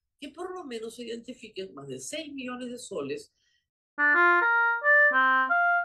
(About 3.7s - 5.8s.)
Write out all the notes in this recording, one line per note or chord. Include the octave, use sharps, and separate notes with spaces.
D4
F4
A#4
D5
C4
F5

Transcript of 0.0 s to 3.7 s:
que por lo menos se identifiquen más de 6 millones de soles